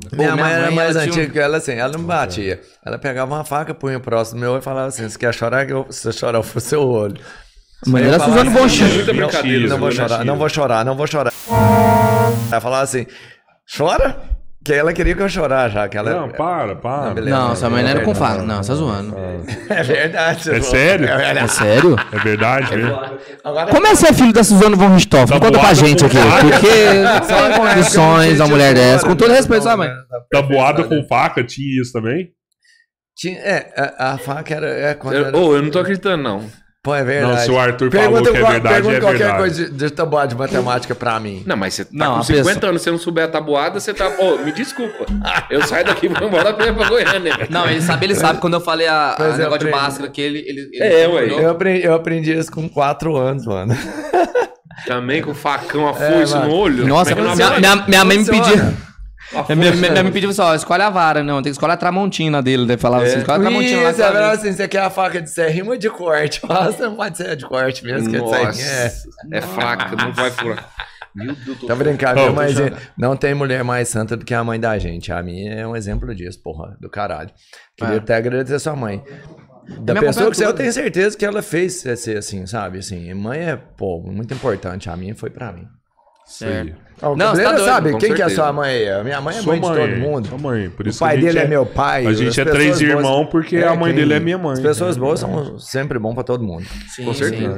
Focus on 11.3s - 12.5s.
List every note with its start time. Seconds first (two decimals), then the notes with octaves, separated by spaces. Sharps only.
11.49 G#1 A#2 A3 A#3 A#4
11.92 A#2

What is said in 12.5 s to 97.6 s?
Ela falava assim: chora? Que ela queria que eu chorar já. Que ela... Não, para, para. Não, beleza. Não, sua mãe não era com faca. Não, você tá zoando. É verdade. É sério? É sério? É verdade mesmo. Como é ser filho da Suzana von Richthofen? Tá Conta pra gente aqui. faca. Porque com condições uma mulher dessa. Com todo fora, respeito, sua mãe. né? Tabuada com faca tinha isso também? Tinha, é, a, a faca era. É, oh, eu não tô acreditando, não. Pô, é verdade. Não, se o Arthur pergunta falou que é verdade, pergunta é qualquer verdade. coisa de, de tabuada de matemática pra mim. Não, mas você tá Não, com a 50 pessoa- anos, se você não souber a tabuada, você tá. Ô, me desculpa. Eu saio daqui e vou embora pra pra Goiânia. Não, ele sabe, ele sabe quando eu falei a, a é, negócio de máscara que ele. ele, ele É, ué. Eu aprendi, eu aprendi isso com 4 anos, mano. Também com facão, a foice mano. no olho. Nossa, é minha, não minha, minha mãe me Funciona. Minha, minha, minha mãe pediu assim, ó, escolhe a vara. Não, tem que escolher a tramontina dele. Ele falava assim, escolhe a tramontina lá. Isso, que é ela assim, você quer a faca de serrinho ou de corte? Nossa, não pode ser de corte mesmo, que é de. É. É faca, não vai furar. Meu Deus do Tá brincando, Oh, mas não tem mulher mais santa do que a mãe da gente. A minha é um exemplo disso, porra, do caralho. Queria É. até agradecer a sua mãe. Da me pessoa que você, eu tenho certeza que ela fez ser assim, sabe? Assim, mãe é, pô, muito importante. A minha foi pra mim. Certo. Ah, o Não, você tá doido, sabe quem que é certeza. sua mãe? A minha mãe é Sua mãe, de todo mundo. Sua mãe. Por O isso pai que a gente dele é meu pai. A gente é três boas- irmãos porque a mãe quem- dele é minha mãe. As pessoas boas são sempre bom pra todo mundo. Sim, Com certeza.